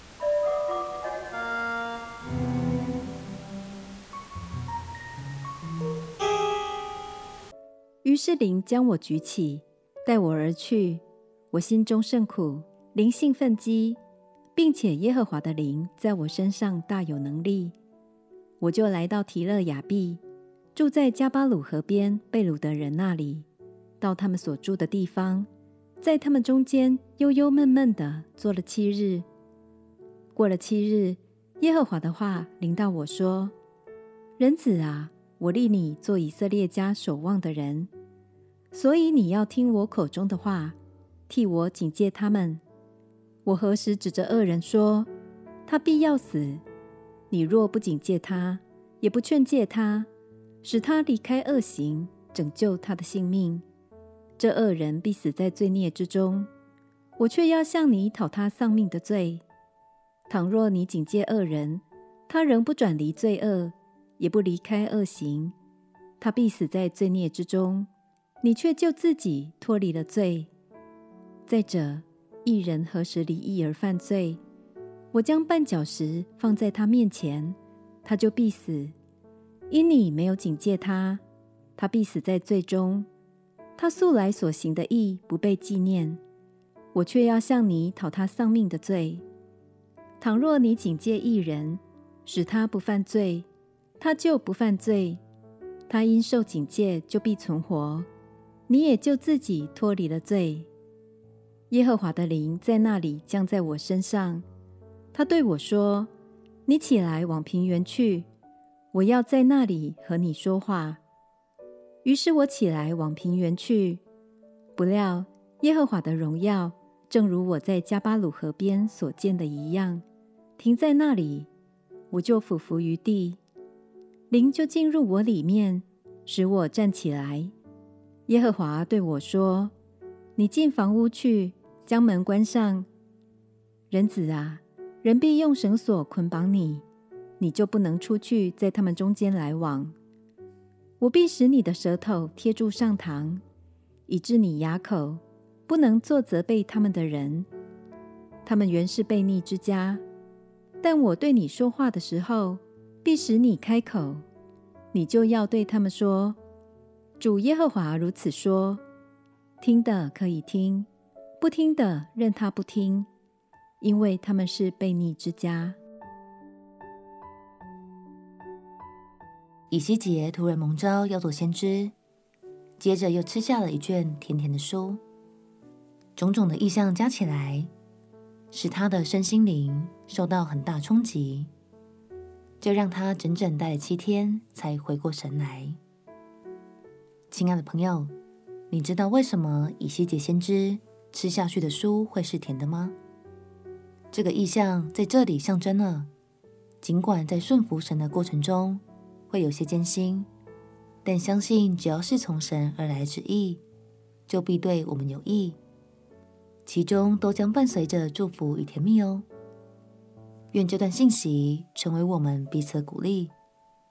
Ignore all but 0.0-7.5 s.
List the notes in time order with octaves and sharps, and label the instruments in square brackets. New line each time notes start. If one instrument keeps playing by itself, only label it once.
[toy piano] D5 E5 B5
A4 B4 F#5 D6
F4 B4 F#5 D6
F#4 C#5 D#5 F#5 G#5
[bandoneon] A#3 F5
[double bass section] E2 C3 B3 C4
G3
[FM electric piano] C#6
F2
B2
A#5
A#6
C#3
C#6
E3
A#4
[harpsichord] G4 G#4 E5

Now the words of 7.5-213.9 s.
于是灵将我举起，带我而去。我心中甚苦，灵性愤激，并且耶和华的灵在我身上大有能力。我就来到提勒雅毕，住在迦巴鲁河边被掳的人那里，到他们所住的地方，在他们中间悠悠闷闷的坐了七日。过了七日，耶和华的话临到我说：“人子啊，我立你做以色列家守望的人，所以你要听我口中的话，替我警戒他们。我何时指着恶人说，他必要死？”你若不警戒他，也不劝诫他，使他离开恶行，拯救他的性命，这恶人必死在罪孽之中。我却要向你讨他丧命的罪。倘若你警戒恶人，他仍不转离罪恶，也不离开恶行，他必死在罪孽之中。你却救自己脱离了罪。再者，一人何时离义而犯罪？我将绊脚石放在他面前，他就必死。因你没有警戒他，他必死在罪中。他素来所行的义不被纪念，我却要向你讨他丧命的罪。倘若你警戒一人，使他不犯罪，他就不犯罪。他因受警戒就必存活，你也就自己脱离了罪。耶和华的灵在那里降在我身上。他对我说：“你起来往平原去，我要在那里和你说话。”于是我起来往平原去，不料耶和华的荣耀正如我在加巴鲁河边所见的一样，停在那里，我就俯伏于地，灵就进入我里面，使我站起来。耶和华对我说：“你进房屋去，将门关上。人子啊！”人必用绳索捆绑你，你就不能出去，在他们中间来往。我必使你的舌头贴住上膛，以致你哑口，不能作责备他们的人。他们原是悖逆之家，但我对你说话的时候，必使你开口，你就要对他们说：主耶和华如此说。听的可以听，不听的任他不听，因为他们是悖逆之家。以西结突然蒙召要做先知，接着又吃下了一卷甜甜的书，种种的意象加起来，使他的身心灵受到很大冲击，就让他整整待了七天才回过神来。亲爱的朋友。你知道为什么以西结先知吃下去的书会是甜的吗？这个意象在这里象征了，尽管在顺服神的过程中会有些艰辛，但相信只要是从神而来之意，就必对我们有益，其中都将伴随着祝福与甜蜜哦。愿这段信息成为我们彼此的鼓励，